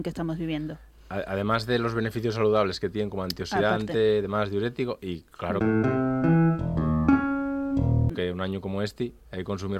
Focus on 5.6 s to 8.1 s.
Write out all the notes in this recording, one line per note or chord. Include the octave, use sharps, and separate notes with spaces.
A2
C3
E3
E1
D#2
C#4
D#1